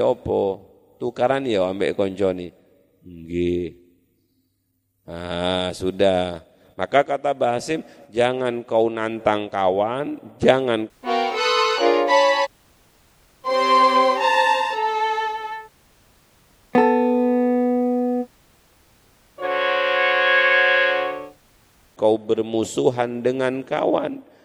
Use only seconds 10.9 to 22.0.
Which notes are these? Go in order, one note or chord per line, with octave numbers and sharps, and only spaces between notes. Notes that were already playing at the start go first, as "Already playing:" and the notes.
B3 F#4 A#4 F5 G5
A4 B4 C6 D#6 E6 F#6
D4 F4 G#4 A#4 C#5
C#5 G#5 A5 B5 B6
C4 G4 C5 C#5 G5 C6
C5 A5 A#5
A4
B3 A4
D3 F#4 C5 C#5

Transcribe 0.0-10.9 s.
ya apa? Tukaran ya ambek konjoni. Nggih. Ah, sudah. Maka kata Bahasim, jangan kau nantang kawan, jangan